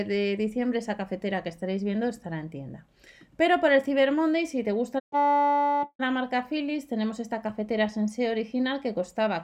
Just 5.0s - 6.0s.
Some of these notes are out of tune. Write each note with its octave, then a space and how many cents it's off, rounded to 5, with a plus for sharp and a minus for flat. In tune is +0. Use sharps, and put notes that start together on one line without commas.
D4 -35